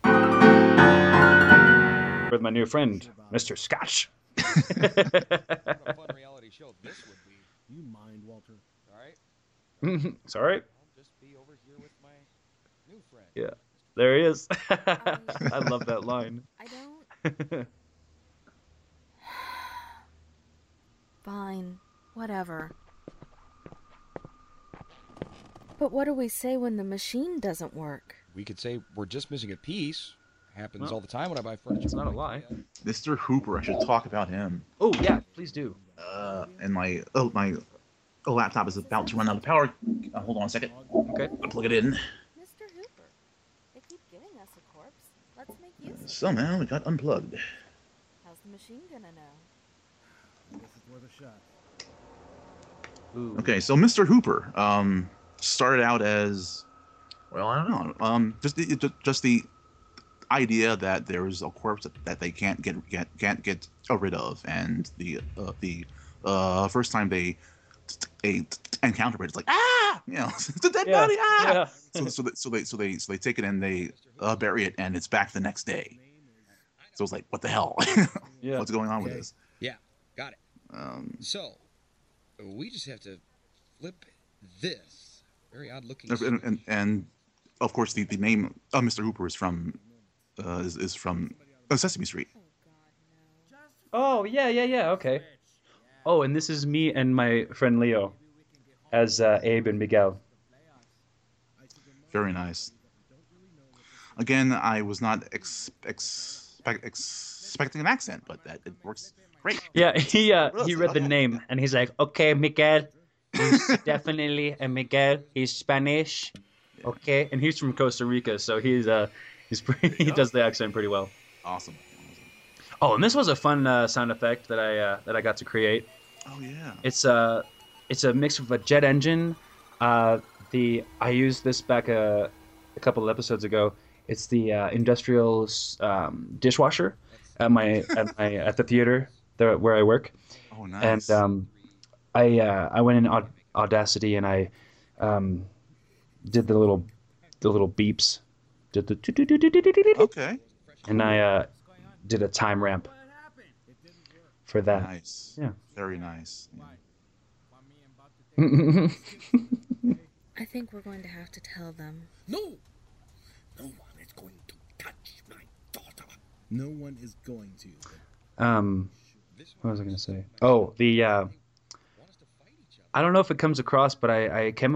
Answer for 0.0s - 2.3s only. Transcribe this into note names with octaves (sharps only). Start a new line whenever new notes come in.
A2 F#3 A3 C4 C#6
D#6
E6
D6
A2 F#3 A3 C4 C#6
F#2 D3 F3
F#2 D3 F3 C6
F6
F#6
F6
E2 C#3 F#3 A#3 F#6
F#6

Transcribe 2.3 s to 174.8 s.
with my new friend, Mr. Scotch. reality show this would be. You mind, Walter? All right. Sorry. Just be over here with my new friend. Yeah. There he is. I love that line. I don't. Fine. Whatever. But what do we say when the machine doesn't work? we could say we're just missing a piece. Happens Well, all the time when I buy furniture. It's from not a lie. Mr. Hooper. I should talk about him. Oh yeah, please do. Uh, and my oh my oh, laptop is about to run out of power. Uh, hold on a second. Okay. I'll Plug it in. Mr. Hooper, they keep giving us a corpse. Let's make use of it. Somehow it got unplugged. How's the machine gonna know? This is worth a shot. Ooh. Okay, so Mr. Hooper um, started out as well. I don't know. Um, just the, just the idea that there's a corpse that, that they can't get, get can't get rid of, and the uh, the uh, first time they they encounter it, it's like ah, you know, it's a dead Yeah, body. Ah. yeah. So, so, they, so they so they so they take it and they uh, bury it, and it's back the next day. So it's like, what the hell? Yeah. What's going on with this? Yeah, got it. Um, So, we just have to flip this very odd looking. and, and, and of course the, the name of Mr. Hooper is from uh, is, is from uh, Sesame Street. Oh yeah, yeah, yeah. Okay. Oh, and this is me and my friend Leo, as uh, Abe and Miguel. Very nice. Again, I was not ex- expect, expecting an accent, but that it works great. Yeah, he uh, he read the name and he's like, okay, Miguel, he's definitely a Miguel. He's Spanish, okay, and he's from Costa Rica, so he's uh he's pretty, he does the accent pretty well. Awesome. Oh, and this was a fun uh, sound effect that I uh, that I got to create. Oh yeah. It's a it's a mix of a jet engine. Uh, the I used this back a, a couple of episodes ago. It's the uh, industrial um, dishwasher at my at my at the theater there where I work. Oh nice. And um, I uh, I went in Aud- Audacity and I um, did the little the little beeps. Did the okay. And I uh, did a time ramp for that. Nice. Yeah. Very nice. I think we're going to have to tell them. No! No one is going to touch my daughter. No one is going to. Um, what was I gonna say? Oh, the uh, I don't know if it comes across, but I, I came